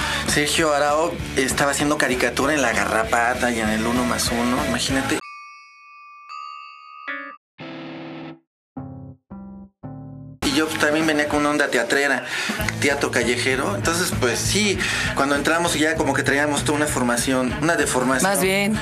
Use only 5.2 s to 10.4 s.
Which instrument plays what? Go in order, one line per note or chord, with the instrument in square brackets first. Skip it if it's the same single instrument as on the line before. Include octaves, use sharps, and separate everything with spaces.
[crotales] D6 C#7 D#7
D6 D#6
[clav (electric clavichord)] C#4 D4
[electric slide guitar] D#3 C4 E4
[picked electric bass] F2 G#2 C#3 C4
F1 C2 G3
B1 A2 D3 C4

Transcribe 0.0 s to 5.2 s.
Sergio Arao estaba haciendo caricatura en La Garrapata y en el Uno más Uno, imagínate.